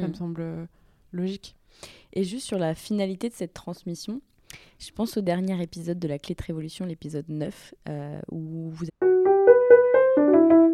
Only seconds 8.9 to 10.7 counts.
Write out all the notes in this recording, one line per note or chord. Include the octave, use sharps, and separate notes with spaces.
F#4
G4
B4
B4
C5
D4
F#4
E4
E4